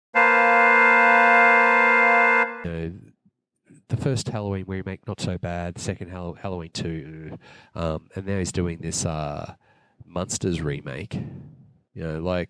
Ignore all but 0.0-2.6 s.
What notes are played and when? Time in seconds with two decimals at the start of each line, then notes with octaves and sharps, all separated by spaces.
0.15 A#3 B4 C5 F5 A5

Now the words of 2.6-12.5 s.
know the first Halloween remake not so bad. Second Hall- Halloween two, um, and now he's doing this uh, Munsters remake. You know, like.